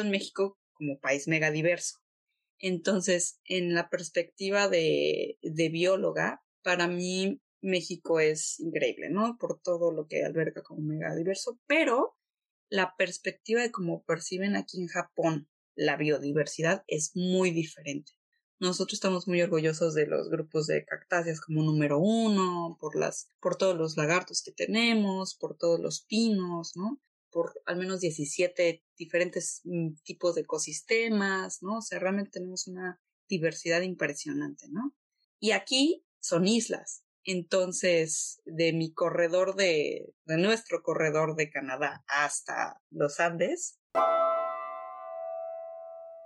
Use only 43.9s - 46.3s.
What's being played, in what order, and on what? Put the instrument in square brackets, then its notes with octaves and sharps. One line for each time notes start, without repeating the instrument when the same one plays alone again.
[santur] E5 F#5 C6 D6